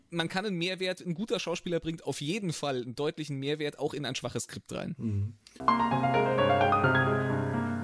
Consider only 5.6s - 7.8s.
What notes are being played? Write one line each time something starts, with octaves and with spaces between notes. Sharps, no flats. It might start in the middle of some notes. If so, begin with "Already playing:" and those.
Already playing: C2
A#3 C6
A#5
C3 G#5
F5
G#3 A#4
C5
G2 C#5
F5
G#3 G5
D#6
C3 F6
G#6
G#3
G2
A#3